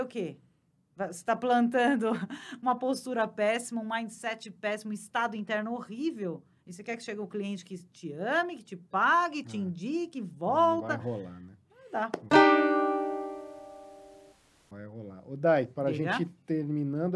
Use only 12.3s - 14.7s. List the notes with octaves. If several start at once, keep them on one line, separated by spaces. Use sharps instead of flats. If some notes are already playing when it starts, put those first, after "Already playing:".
D4 D#4 G4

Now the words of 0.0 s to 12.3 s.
o quê? Você está plantando uma postura péssima, um mindset péssimo, um estado interno horrível. E você quer que chegue o cliente que te ame, que te pague, te É. indique, Não volta. vai rolar, né? Não dá. Não